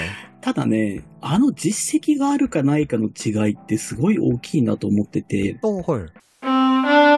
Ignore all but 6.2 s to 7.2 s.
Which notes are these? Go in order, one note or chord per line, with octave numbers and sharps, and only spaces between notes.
C4
D4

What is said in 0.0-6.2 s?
ただね、あの実績があるかないかの違いってすごい大きいなと思ってて、あはい。